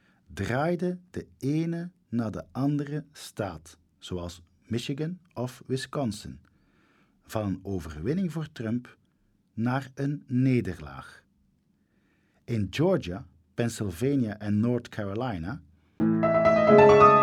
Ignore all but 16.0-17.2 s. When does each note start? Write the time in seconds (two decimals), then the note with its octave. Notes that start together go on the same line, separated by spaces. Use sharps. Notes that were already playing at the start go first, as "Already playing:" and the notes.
Already playing: A2 E3 A3
16.23 E5
16.34 E5
16.45 E5
16.56 D#5
16.67 C#3 G#3 E5
16.78 A5
16.89 C#6
17.00 D#6